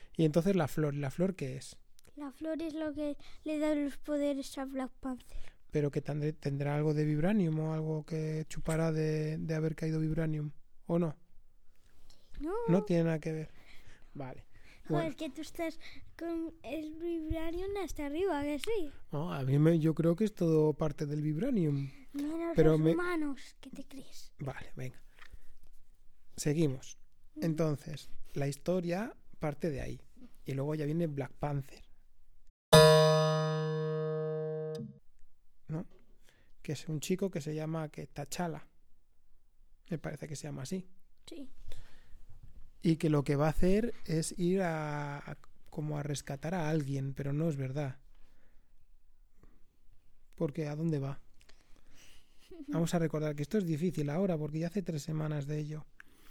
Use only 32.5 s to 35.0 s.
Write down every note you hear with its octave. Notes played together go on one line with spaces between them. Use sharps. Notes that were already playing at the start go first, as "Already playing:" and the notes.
D#3 B4